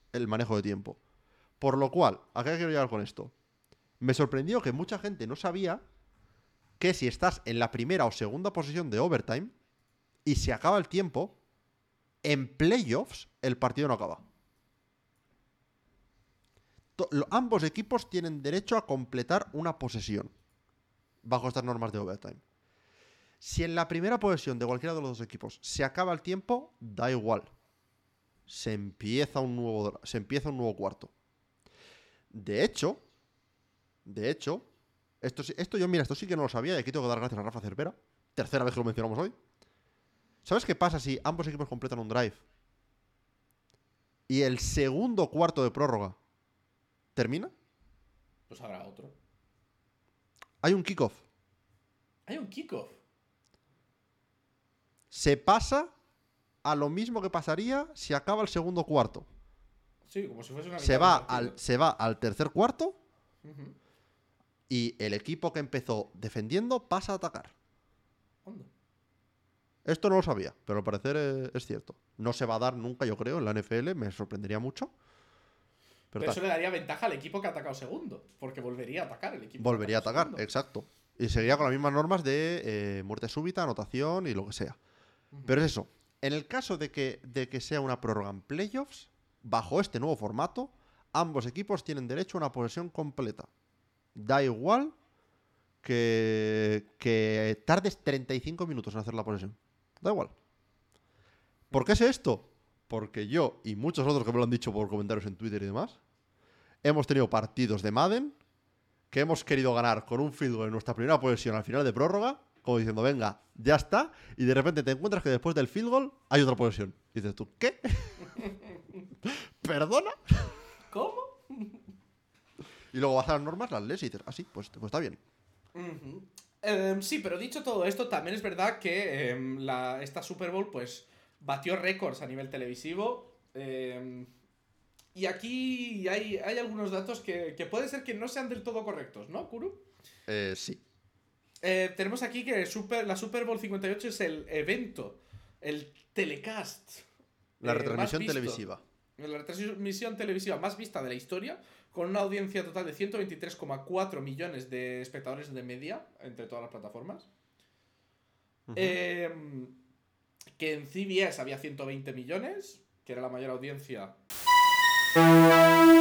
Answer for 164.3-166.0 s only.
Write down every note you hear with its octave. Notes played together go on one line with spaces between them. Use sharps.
B5
A#6
E3
E4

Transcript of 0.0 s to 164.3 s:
el manejo de tiempo. Por lo cual, ¿a qué quiero llegar con esto? Me sorprendió que mucha gente no sabía que si estás en la primera o segunda posición de overtime y se acaba el tiempo, en playoffs el partido no acaba. Ambos equipos tienen derecho a completar una posesión bajo estas normas de overtime. Si en la primera posesión de cualquiera de los dos equipos se acaba el tiempo, da igual. Se empieza un nuevo, se empieza un nuevo cuarto. De hecho, de hecho, esto, esto yo, mira, esto sí que no lo sabía y aquí tengo que dar gracias a Rafa Cervera. Tercera vez que lo mencionamos hoy. ¿Sabes qué pasa si ambos equipos completan un drive? Y el segundo cuarto de prórroga termina. Pues habrá otro. Hay un kickoff. Hay un kickoff. Se pasa a lo mismo que pasaría si acaba el segundo cuarto. Sí, como si fuese una Se va, al, se va al tercer cuarto. Y el equipo que empezó defendiendo pasa a atacar. Onda. Esto no lo sabía, pero al parecer eh, es cierto. No se va a dar nunca, yo creo, en la NFL, me sorprendería mucho. Pero eso le daría ventaja al equipo que ha atacado segundo. Porque volvería a atacar el equipo. volvería a atacar, segundo. exacto. Y seguiría con las mismas normas de eh, muerte súbita, anotación y lo que sea. Pero es eso. En el caso de que, de que sea una prórroga en playoffs, bajo este nuevo formato, ambos equipos tienen derecho a una posesión completa. Da igual que, que tardes 35 minutos en hacer la posesión. Da igual. ¿Por qué sé esto? Porque yo y muchos otros que me lo han dicho por comentarios en Twitter y demás, hemos tenido partidos de Madden que hemos querido ganar con un field goal en nuestra primera posesión al final de prórroga, como diciendo, venga, ya está, y de repente te encuentras que después del field goal hay otra posesión. Y dices tú, ¿qué? ¿Perdona? ¿Cómo? Y luego vas a las normas, las lees y dices, ah, sí, pues, pues está bien. Em, sí, pero dicho todo esto, también es verdad que em, la, esta Super Bowl, pues, batió récords a nivel televisivo. em, y aquí hay, hay algunos datos que, que puede ser que no sean del todo correctos, ¿no, Kuru? Eh, sí. Eh, tenemos aquí que Super, la Super Bowl 58 es el evento, el telecast. La eh, retransmisión televisiva. La retransmisión televisiva más vista de la historia, con una audiencia total de 123,4 millones de espectadores de media entre todas las plataformas. Eh, que en CBS había 120 millones, que era la mayor audiencia